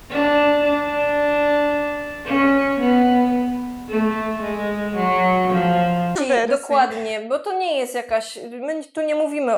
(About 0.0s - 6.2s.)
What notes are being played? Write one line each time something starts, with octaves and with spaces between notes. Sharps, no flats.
D4
D4
C#4
B3
A3
G#3
F#3
F3